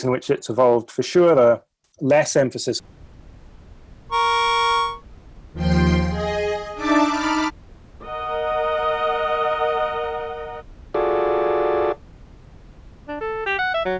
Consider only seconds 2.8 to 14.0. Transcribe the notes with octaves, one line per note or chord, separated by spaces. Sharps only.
A#4 C#6
D#2 F3 G5 C6
G#4 D#5
D4 D#4 D5 E5 A5 D6
D#4 A5 B5 D6 F6
A#4 D#5 F#5
F4 F#4 G#4 A4 D5
D4
A4
G4
F#5
E5
F#3